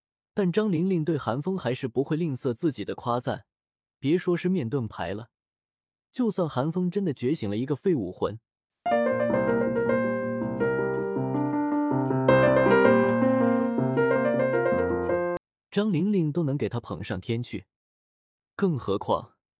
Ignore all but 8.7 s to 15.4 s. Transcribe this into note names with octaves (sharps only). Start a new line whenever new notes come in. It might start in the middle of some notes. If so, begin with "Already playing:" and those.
F5
A#3 D5
A#2 C5
D5
C2 C5
A#2 A#4
C5
C2
A#4
A#2 C5
G3
A#2
C2
C2 A#4
G3
G3
C3
D4
D4
D4
C3
C3
C2 C5
C4 D5
C5
G3 A#4
A#2 C5
A#2
C4
A#3
A#3
C3
C3 A#4
A#3 C5
D5
C3
C5
F4 A#4
C5
F2
A#4
F3
F3 C5